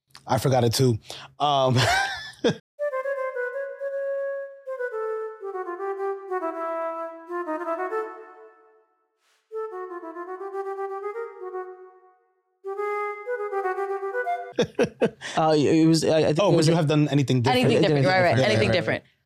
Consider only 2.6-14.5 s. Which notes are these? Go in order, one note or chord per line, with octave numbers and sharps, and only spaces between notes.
D5
C5
C#5
C5
B4
C#5
C#5
C#5
C5
B4
A4
G4
F#4
F4
G4
G4
F#4
E4
E4
F4
D#4
F4
E4
F#4
A4
A4
F#4
F4
E4
F4
F#4
G4
G4
G4
G4
G4
G#4
A#4
F#4
F#4
G4
G#4
B4
G#4
G4
F#4
G4
G4
G4
B4
F5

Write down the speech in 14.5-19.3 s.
Uh, it was. I, I think oh, it would was you a- have done anything different? Anything different, right? Right. Yeah, Anything right, different.